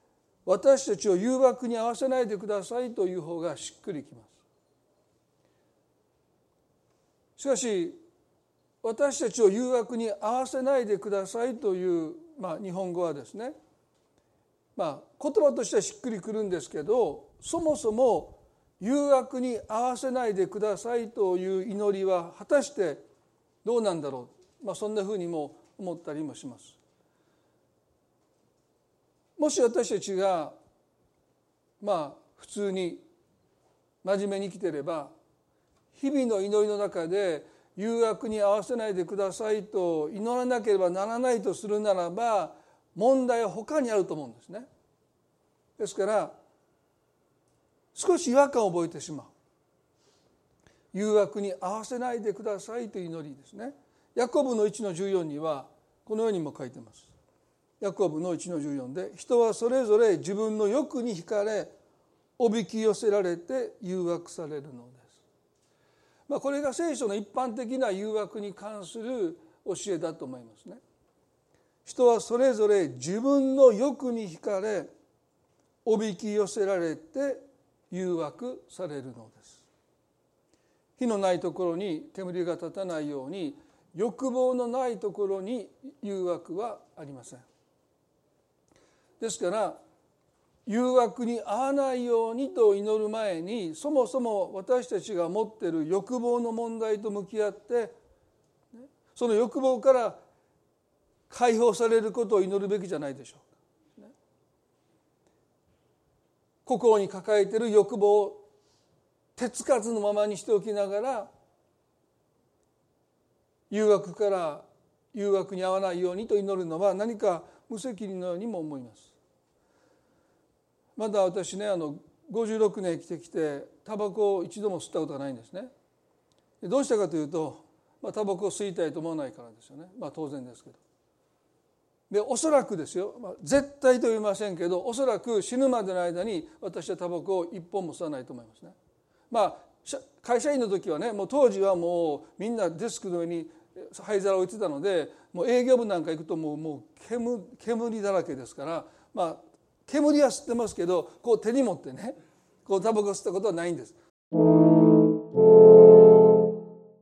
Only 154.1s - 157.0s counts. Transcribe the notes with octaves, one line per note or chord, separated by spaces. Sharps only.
E3 A3 D#4
C3 F3 G#3 A4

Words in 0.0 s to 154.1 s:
私たちを誘惑に合わせないでくださいという方がしっくりきます。しかし私たちを誘惑に合わせないでくださいという、まあ、日本語はですねまあ言葉としてはしっくりくるんですけどそもそも誘惑に合わせないでくださいという祈りは果たしてどうなんだろう、まあ、そんなふうにも思ったりもします。もし私たちがまあ普通に真面目に生きてれば日々の祈りの中で誘惑に合わせないでくださいと祈らなければならないとするならば問題は他にあると思うんですね。ですから少し違和感を覚えてしまう。誘惑に合わせないでくださいという祈りですね。ヤコブの1の14には このようにも書いてます。ヤコブの1の14で人はそれぞれ自分の欲に惹かれ おびき寄せられて誘惑されるのです、まあ、これが聖書の一般的な誘惑に関する教えだと思いますね。人はそれぞれ自分の欲に惹かれおびき寄せられて誘惑されるのです。火のないところに煙が立たないように欲望のないところに誘惑はありませんですから誘惑に合わないようにと祈る前にそもそも私たちが持っている欲望の問題と向き合ってその欲望から解放されることを祈るべきじゃないでしょうか。心に抱えている欲望手つかずのままにしておきながら誘惑から誘惑に合わないようにと祈るのは何か無責任のようにも思います。まだ私ねあの 56年生きてきてタバコを一度も吸ったことがないんですね。どうしたかというと、まあ、タバコを吸いたいと思わないからですよね。まあ当然ですけど。でおそらくですよ、まあ、絶対と言いませんけどおそらく死ぬまでの間に私はタバコを一本も吸わないと思いますね。まあ会社員の時はねもう当時はもうみんなデスクの上に灰皿置いてたのでもう営業部なんか行くともうもう煙煙だらけですからまあ煙は吸ってますけどこう手に持ってねこうタバコ吸ったことはないんです。